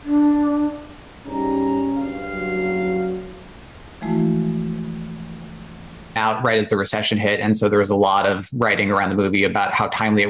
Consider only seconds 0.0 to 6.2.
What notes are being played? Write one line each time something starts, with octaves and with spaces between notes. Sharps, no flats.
D4
G#2 G3 C#4 A#5
F#1 G2 F5
F#3
E3 F3 G#3 A3 E4 F#4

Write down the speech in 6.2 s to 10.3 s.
out right as the recession hit. And so there was a lot of writing around the movie about how timely it